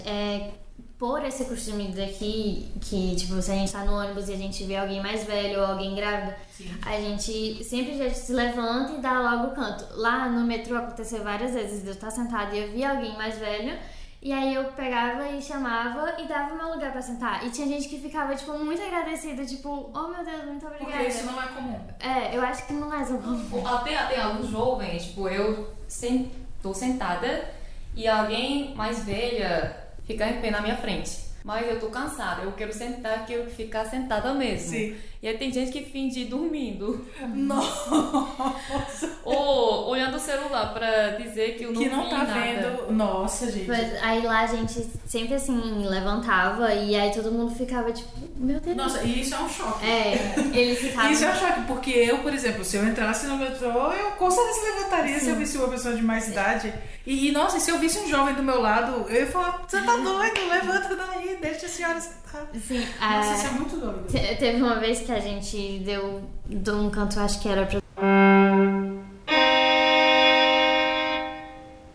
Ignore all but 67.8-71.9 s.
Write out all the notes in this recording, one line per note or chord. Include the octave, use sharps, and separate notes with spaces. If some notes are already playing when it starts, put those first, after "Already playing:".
G3
C4 D#4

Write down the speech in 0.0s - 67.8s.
É, por esse costume daqui, que, tipo, se a gente tá no ônibus e a gente vê alguém mais velho ou alguém grávida, Sim. a gente sempre já se levanta e dá logo o canto. Lá no metrô aconteceu várias vezes de eu estar sentada e eu via alguém mais velho, e aí eu pegava e chamava e dava meu lugar pra sentar. E tinha gente que ficava, tipo, muito agradecida, tipo, oh meu Deus, muito obrigada. Porque isso não é comum. É, eu acho que não é tão comum. Até, até alguns jovens, tipo, eu sen, tô sentada e alguém mais velha fica em pé na minha frente. Mas eu tô cansada, eu quero sentar, quero ficar sentada mesmo. Sim. E aí tem gente que finge dormindo. Nossa. Ou olhando o celular pra dizer que eu não Que não vi tá nada. vendo. Nossa, gente. Mas aí lá a gente sempre assim levantava e aí todo mundo ficava tipo, meu Deus. Nossa, e isso é um choque. É, eles ficavam. Isso é um choque, porque eu, por exemplo, se eu entrasse no metrô, eu com certeza levantaria se eu visse uma pessoa de mais idade. E, e, nossa, e se eu visse um jovem do meu lado, eu ia falar, você tá doido, levanta daí, deixa a senhora sentar. Sim, Nossa, a- isso é muito doido. te- teve uma vez que a gente deu de um canto, acho que era pra